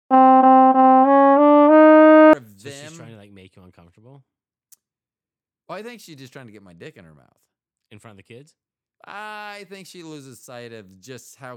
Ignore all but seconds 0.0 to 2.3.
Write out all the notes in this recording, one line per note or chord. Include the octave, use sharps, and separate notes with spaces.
C4
C4
C4
C#4
D4
D#4